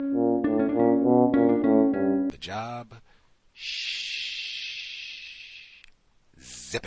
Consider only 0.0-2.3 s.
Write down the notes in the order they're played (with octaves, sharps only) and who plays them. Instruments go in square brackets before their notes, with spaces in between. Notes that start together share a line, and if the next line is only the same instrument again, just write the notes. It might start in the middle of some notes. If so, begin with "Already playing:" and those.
Already playing: [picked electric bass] C#4
[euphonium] A#2
[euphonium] A2 [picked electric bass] D4
[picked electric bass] C#4
D4
[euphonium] A#2
[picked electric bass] C#4
[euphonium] B2
[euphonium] A#2 [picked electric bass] C#4
[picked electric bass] D4
[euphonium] A2 [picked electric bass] C#4
[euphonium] G2 [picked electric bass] C#4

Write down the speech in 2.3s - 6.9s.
the job, shh, zip